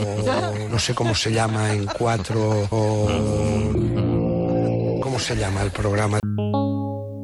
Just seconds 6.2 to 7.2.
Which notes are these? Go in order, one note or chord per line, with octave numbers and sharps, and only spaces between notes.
G#2
G#3
C#4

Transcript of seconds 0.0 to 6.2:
no sé cómo se llama en cuatro o- ¿Cómo se llama el programa